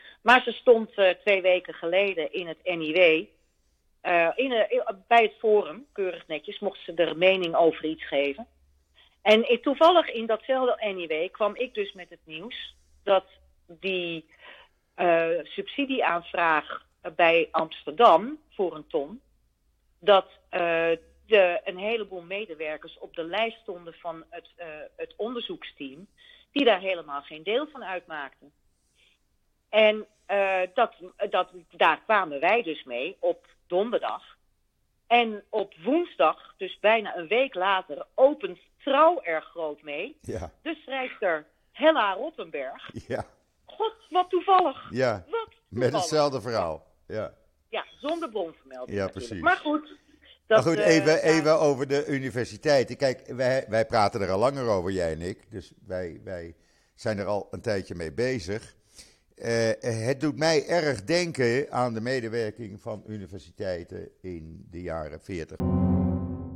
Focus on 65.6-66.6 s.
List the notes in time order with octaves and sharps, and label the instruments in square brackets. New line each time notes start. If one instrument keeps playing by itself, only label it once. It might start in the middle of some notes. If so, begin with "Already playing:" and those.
Already playing: [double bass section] F#1 E2 C#3 F#3 C4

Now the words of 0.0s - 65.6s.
Maar ze stond uh, twee weken geleden in het NIW, uh, in, bij het forum, keurig netjes, mocht ze er mening over iets geven. En toevallig in datzelfde NIW kwam ik dus met het nieuws dat die subsidieaanvraag bij Amsterdam voor een ton, dat de, een heleboel medewerkers op de lijst stonden van het, uh, het onderzoeksteam, die daar helemaal geen deel van uitmaakten. En uh, dat, dat, daar kwamen wij dus mee op donderdag. En op woensdag, dus bijna een week later, opent Trouw er groot mee. Ja. De schrijfster Hella Rottenberg. Ja. God, wat toevallig. Ja. Wat toevallig. Met hetzelfde verhaal. Ja. Ja, zonder bronvermelding. Ja, natuurlijk. precies. Maar goed, maar goed, uh, even, even over de universiteiten. Kijk, wij, wij praten er al langer over, jij en ik. Dus wij, wij zijn er al een tijdje mee bezig. Uh, het doet mij erg denken aan de medewerking van universiteiten in de jaren 40,